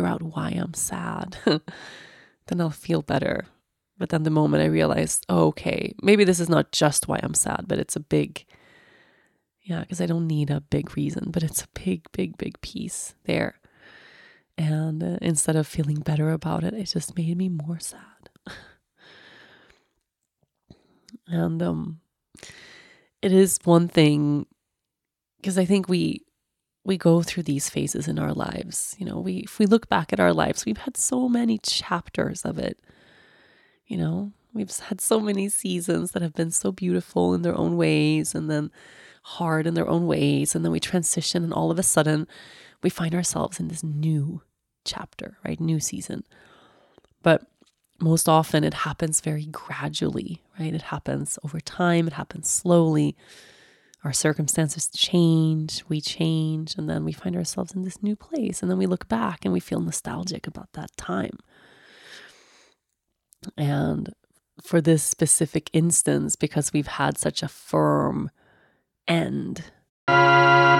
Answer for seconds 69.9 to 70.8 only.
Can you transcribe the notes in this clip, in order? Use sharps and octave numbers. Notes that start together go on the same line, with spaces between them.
C#3 F4 B5 F6